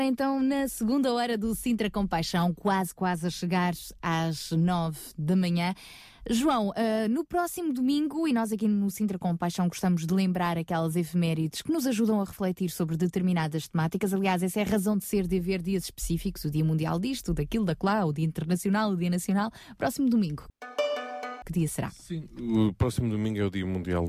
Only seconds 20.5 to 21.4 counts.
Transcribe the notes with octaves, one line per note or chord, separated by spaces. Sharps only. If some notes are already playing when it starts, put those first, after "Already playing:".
B3
D5
B3
B3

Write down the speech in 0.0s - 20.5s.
então na segunda hora do Sintra Compaixão, quase, quase a chegar às nove da manhã. João, uh, no próximo domingo, e nós aqui no Sintra Compaixão gostamos de lembrar aquelas efemérides que nos ajudam a refletir sobre determinadas temáticas. Aliás, essa é a razão de ser de haver dias específicos, o Dia Mundial disto, daquilo, daquela, o Dia Internacional, o Dia Nacional. Próximo domingo,